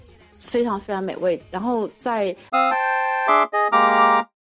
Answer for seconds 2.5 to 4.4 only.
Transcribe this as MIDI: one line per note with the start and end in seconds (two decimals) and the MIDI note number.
2.53 2.71 60
2.53 2.71 77
2.53 2.71 87
2.53 2.71 88
2.71 3.27 72
2.71 3.27 79
2.71 3.27 81
3.28 3.43 62
3.28 3.43 68
3.28 3.43 76
3.28 3.43 84
3.28 3.43 86
3.53 3.68 68
3.53 3.68 75
3.72 4.20 56
3.72 4.20 58
3.72 4.20 67
3.72 4.20 82
3.72 4.20 86
3.72 4.20 89